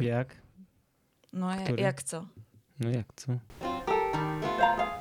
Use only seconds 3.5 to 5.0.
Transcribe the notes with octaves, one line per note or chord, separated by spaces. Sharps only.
F#3 C4 F4
G4 A4 A#4
D#3 G3
A3 B3 F4
C5 F5 A#5
G#4 F5